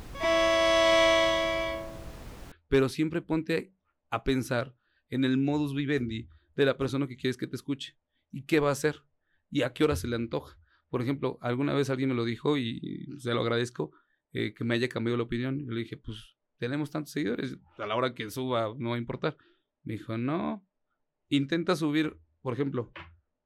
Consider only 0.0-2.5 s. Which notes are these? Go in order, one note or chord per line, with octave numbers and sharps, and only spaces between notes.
E4 C#5